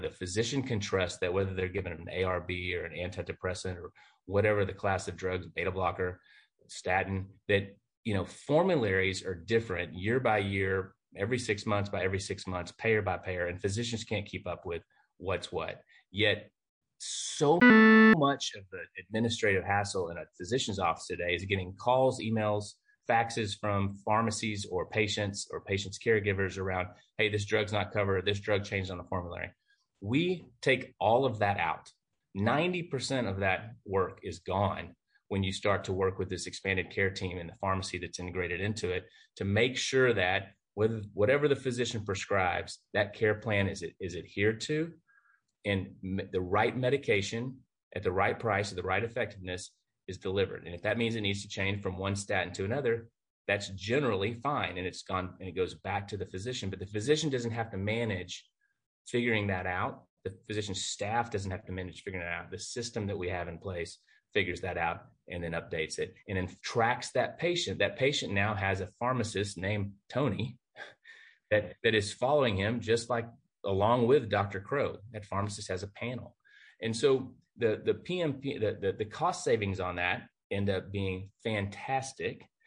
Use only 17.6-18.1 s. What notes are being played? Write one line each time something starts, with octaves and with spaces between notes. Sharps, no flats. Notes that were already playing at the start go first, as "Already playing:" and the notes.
B3
A3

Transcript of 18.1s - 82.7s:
much of the administrative hassle in a physician's office today is getting calls emails faxes from pharmacies or patients or patients caregivers around hey this drug's not covered. This drug changed on the formulary. We take all of that out. 90% of that work is gone when you start to work with this expanded care team and the pharmacy that's integrated into it to make sure that with whatever the physician prescribes, that care plan is is adhered to, and the right medication at the right price, at the right effectiveness is delivered. And if that means it needs to change from one statin to another, that's generally fine, and it's gone and it goes back to the physician. But the physician doesn't have to manage figuring that out. The physician staff doesn't have to manage figuring it out. The system that we have in place figures that out and then updates it and then tracks that patient. That patient now has a pharmacist named Tony that, that is following him just like along with Dr. Crow. That pharmacist has a panel. And so the, the PMP, the, the, the cost savings on that end up being fantastic.